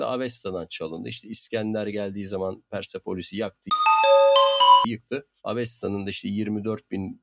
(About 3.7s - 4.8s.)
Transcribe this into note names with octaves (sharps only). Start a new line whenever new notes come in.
D#6
A5
C#5
C6
B5